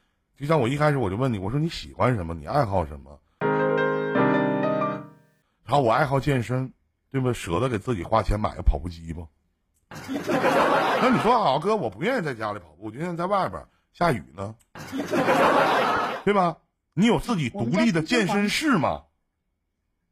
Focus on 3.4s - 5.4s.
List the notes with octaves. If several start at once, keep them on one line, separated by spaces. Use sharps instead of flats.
D#3 G#3 C4 A#4
C5
A#4
C5
C3 D#3 G3 D4 D5
D5
D#5
D6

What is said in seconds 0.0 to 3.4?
就像我一开始我就问你，我说你喜欢什么？你爱好什么？